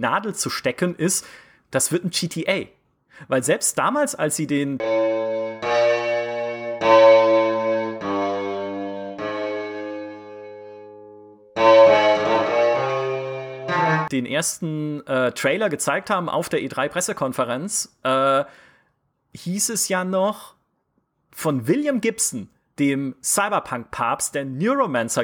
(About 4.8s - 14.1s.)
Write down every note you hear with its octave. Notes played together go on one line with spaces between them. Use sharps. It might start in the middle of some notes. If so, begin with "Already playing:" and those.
Already playing: A2
A#2
A2
G2
G#2
A2
G#2
G#2
A2
G#2
A#2
C3
F3
E3
D#3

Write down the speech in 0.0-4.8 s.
Nadel zu stecken, ist, das wird ein GTA. Weil selbst damals, als sie den,